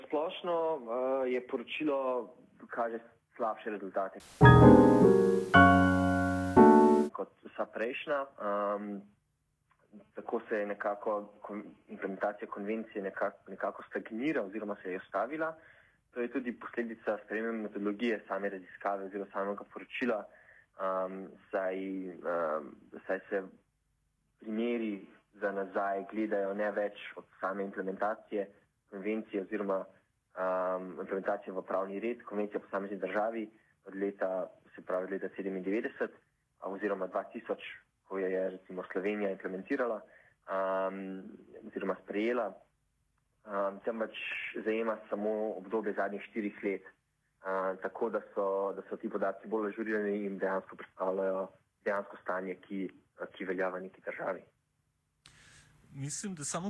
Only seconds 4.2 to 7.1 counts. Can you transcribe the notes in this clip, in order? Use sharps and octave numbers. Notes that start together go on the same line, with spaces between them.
E1 B1 A#5 D#6 G#6
G#3 B3 C4 D4 D#4 G4
G3 F#4 A#4
F#2 F5 C#6 F6 F#6
A3 A#3 D4 F#4